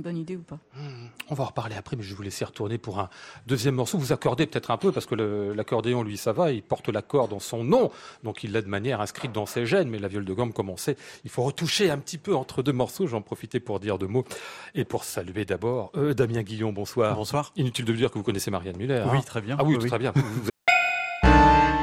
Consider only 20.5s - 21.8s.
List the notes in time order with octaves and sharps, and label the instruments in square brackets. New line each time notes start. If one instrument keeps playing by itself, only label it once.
[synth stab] F5 F#5 D#7
[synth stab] B1 [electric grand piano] D3 D#3 D4 [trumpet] A5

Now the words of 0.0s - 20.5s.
bonne idée ou pas. On va en reparler après, mais je vais vous laisser retourner pour un deuxième morceau. Vous accordez peut-être un peu, parce que le- l'accordéon, lui, ça va, il porte l'accord dans son nom, donc il l'a de manière inscrite dans ses gènes, mais la viole de gamme, comme on sait, il faut retoucher un petit peu entre deux morceaux. J'en profitais pour dire deux mots et pour saluer d'abord euh, Damien Guillon, bonsoir. Bonsoir. Inutile de vous dire que vous connaissez Marianne Muller. Oui, hein. très bien. Ah oui, très bien. Vous